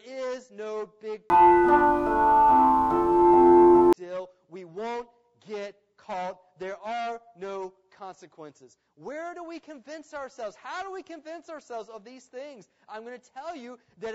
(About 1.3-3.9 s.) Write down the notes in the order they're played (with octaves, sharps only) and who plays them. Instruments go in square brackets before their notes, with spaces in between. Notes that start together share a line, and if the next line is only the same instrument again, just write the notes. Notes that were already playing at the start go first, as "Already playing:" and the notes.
Already playing: [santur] F3 B4
B3 D4
A3
C4 E4
F3 A4
A3 C4 F4
F3 A4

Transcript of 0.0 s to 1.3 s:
is no big